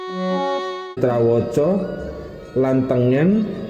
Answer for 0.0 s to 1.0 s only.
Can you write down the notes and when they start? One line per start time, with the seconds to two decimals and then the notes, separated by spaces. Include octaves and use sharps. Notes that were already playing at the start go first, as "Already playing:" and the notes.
Already playing: F#4
0.10 F#3
0.31 C#4